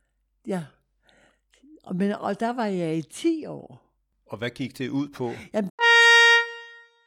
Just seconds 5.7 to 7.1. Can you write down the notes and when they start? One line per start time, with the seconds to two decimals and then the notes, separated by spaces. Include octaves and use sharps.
5.81 A#4